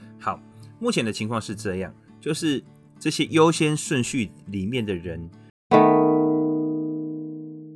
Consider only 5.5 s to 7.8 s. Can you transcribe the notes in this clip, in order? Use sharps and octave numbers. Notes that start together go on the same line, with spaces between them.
D#3 A3 B3